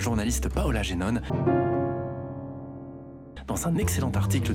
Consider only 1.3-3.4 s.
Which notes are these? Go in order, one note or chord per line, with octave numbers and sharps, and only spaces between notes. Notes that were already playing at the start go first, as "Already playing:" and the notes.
Already playing: G1 F2 C3 D#3 D#4 G4
C#4 F4
C#4